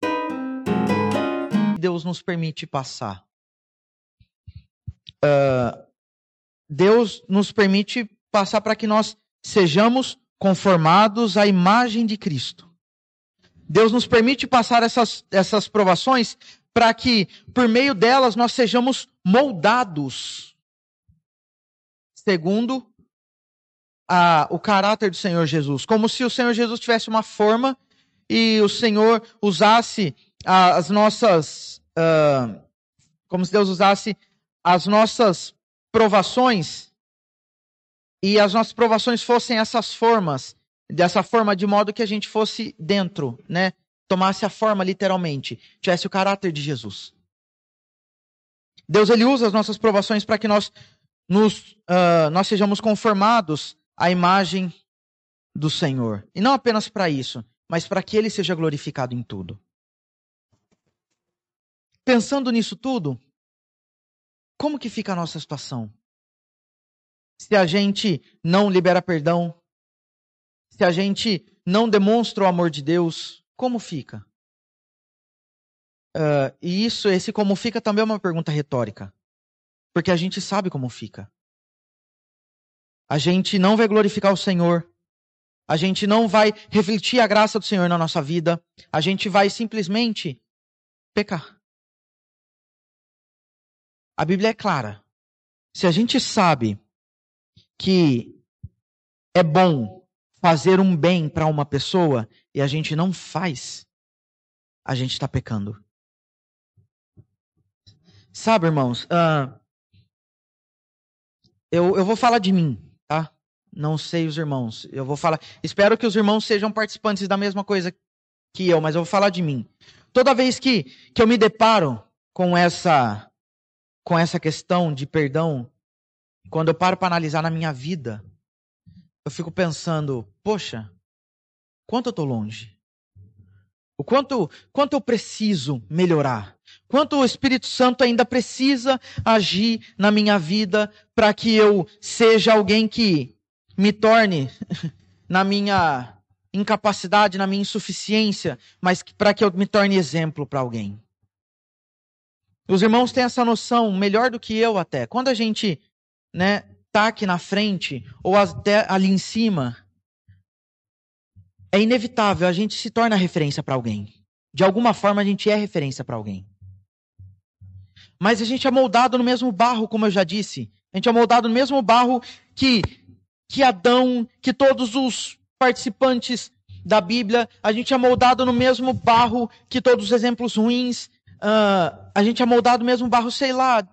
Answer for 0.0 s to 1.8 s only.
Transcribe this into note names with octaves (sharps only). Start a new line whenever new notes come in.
D4 D#4 B4
C4
F#2 C3 F3 G#3 F#4
G#2 D3 B4 G#5
C#4 F4 F#4 D5 D#5
D#3 G#3 A#3